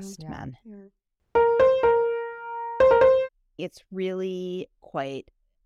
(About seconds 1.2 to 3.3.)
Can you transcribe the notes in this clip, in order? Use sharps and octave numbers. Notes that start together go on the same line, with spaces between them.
A#4
C5
A#4
C5
A#4
C5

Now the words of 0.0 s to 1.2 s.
best Yeah. men.